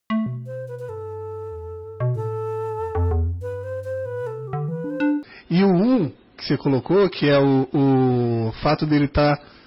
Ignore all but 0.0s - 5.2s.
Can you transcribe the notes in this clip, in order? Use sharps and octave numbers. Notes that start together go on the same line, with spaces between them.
A3
B2
C5
B4
B4
G2 A4
E2
F2
G2
B2
A2 A4
F2
F2
E2
F2
G2 B4
C5
C5
A2 B4
B2
A4
C3
G4
D3
E3 B4
D4
C5
D4